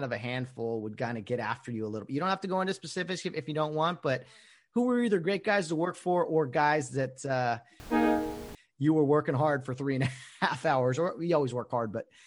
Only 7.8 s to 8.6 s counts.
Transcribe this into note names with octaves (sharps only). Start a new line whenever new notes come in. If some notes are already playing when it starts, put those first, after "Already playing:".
A#3 D#4 G#4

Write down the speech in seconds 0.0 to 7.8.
of a handful would kind of get after you a little bit? You don't have to go into specifics if, if you don't want, but who were either great guys to work for or guys that uh,